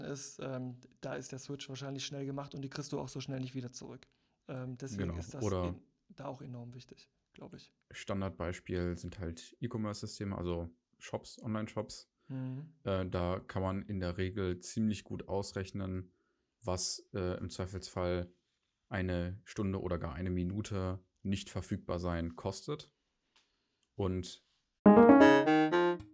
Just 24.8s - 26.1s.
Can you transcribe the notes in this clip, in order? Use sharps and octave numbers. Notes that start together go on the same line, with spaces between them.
G#3
A#3
C#4
C#3 D#4
D#3
F3